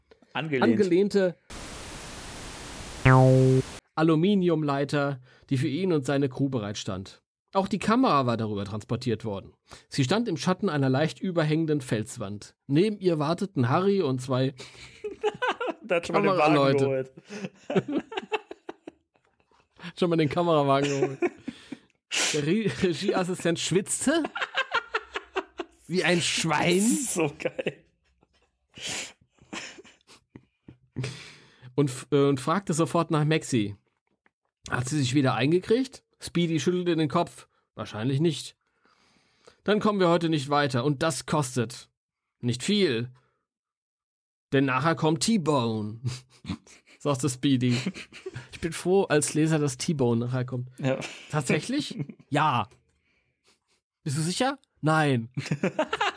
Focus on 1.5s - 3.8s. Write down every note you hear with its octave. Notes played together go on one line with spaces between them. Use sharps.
C3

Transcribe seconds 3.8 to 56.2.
Aluminiumleiter, die für ihn und seine Crew bereitstand. Auch die Kamera war darüber transportiert worden. Sie stand im Schatten einer leicht überhängenden Felswand. Neben ihr warteten Harry und zwei Kameraleute. geholt. schon mal den Kamerawagen geholt. Der Re Regieassistent schwitzte wie ein Schwein So geil. und, äh, und fragte sofort nach Maxi. Hat sie sich wieder eingekriegt? Speedy schüttelte den Kopf. Wahrscheinlich nicht. Dann kommen wir heute nicht weiter und das kostet. Nicht viel. Denn nachher kommt T-Bone, sagte Speedy. Ich bin froh als Leser, dass T-Bone nachher kommt. Ja. Tatsächlich? ja. Bist du sicher? Nein.